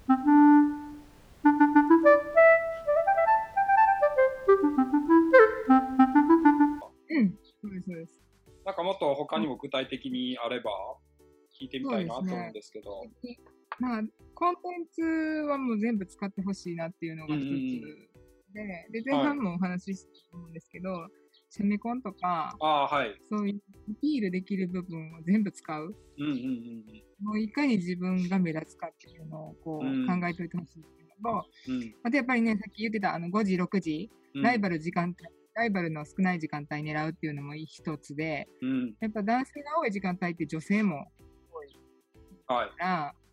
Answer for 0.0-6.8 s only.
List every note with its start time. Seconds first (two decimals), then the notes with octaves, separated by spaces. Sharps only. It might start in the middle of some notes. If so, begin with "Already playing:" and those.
0.09 C4
0.24 D4
1.45 D4
1.60 D4
1.75 D4
1.90 E4
2.05 D5
2.36 E5
2.88 D5
2.96 E5
3.07 G5
3.17 E5
3.27 A5
3.57 G5
3.68 G5
3.77 A5
3.87 G5
4.02 D5
4.17 C5
4.48 G4
4.63 D4
4.78 C4
4.93 D4
5.09 E4
5.34 C5
5.39 A4
5.69 C4
5.99 C4
6.15 D4
6.29 E4
6.45 D4
6.60 D4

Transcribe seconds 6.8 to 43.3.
うん。そうです、そうです。なんかもっと他にも具体的にあれば聞いてみたいなと思うんですけど。まあ、コンテンツはもう全部使ってほしいなっていうのが一つうんうんで、で、前半もお話ししたと思うんですけど、シャミコンとか、ああ、はい。そういうアピールできる部分を全部使う。うんうんうんもういかに自分が目立つかっていうのをこううん考えておいてほしいっていうのと、うん。あとやっぱりね、さっき言ってたあの5時、6時、うん。ライバル時間帯、ライバルの少ない時間帯狙うっていうのも一つで、うん。やっぱ男性が多い時間帯って女性も多いはい。